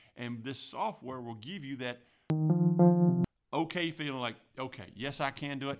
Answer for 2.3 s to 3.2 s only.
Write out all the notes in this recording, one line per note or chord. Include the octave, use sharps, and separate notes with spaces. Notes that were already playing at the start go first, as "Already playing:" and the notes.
Already playing: D#3
F3
F3
C3